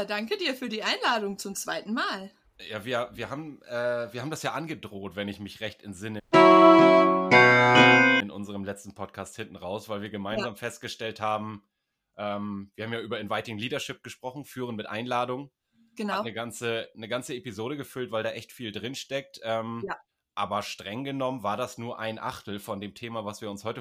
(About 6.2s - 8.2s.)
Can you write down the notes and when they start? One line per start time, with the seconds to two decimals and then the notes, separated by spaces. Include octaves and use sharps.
6.34 F#3 E4 A#5
6.79 F#3 C#4
7.31 B2 B4 F5 G6 C7 C#7
7.75 C4 B4 F5 F#6 D#7 F#7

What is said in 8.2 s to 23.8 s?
in unserem letzten Podcast hinten raus, weil wir gemeinsam ja. festgestellt haben, ähm, wir haben ja über Inviting Leadership gesprochen, führen mit Einladung. Genau. Hat eine ganze, eine ganze Episode gefüllt, weil da echt viel drinsteckt. Ähm, ja. Aber streng genommen war das nur ein Achtel von dem Thema, was wir uns heute